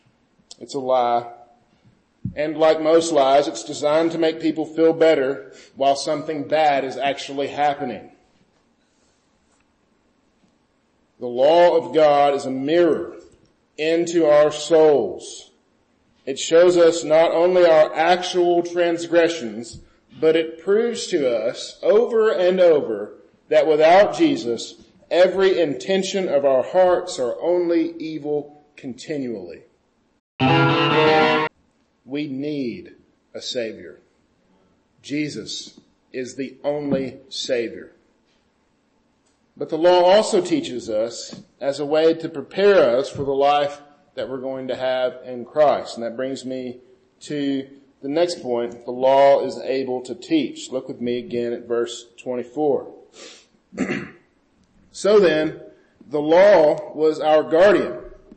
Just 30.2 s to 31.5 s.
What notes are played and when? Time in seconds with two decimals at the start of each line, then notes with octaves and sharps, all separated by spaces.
30.41 C3
30.47 C#3 E3
30.70 D3
30.91 D3 D#3
31.07 G3
31.21 B3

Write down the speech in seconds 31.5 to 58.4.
We need a Savior. Jesus is the only Savior. But the law also teaches us as a way to prepare us for the life that we're going to have in Christ. And that brings me to the next point. The law is able to teach. Look with me again at verse 24. so then, the law was our guardian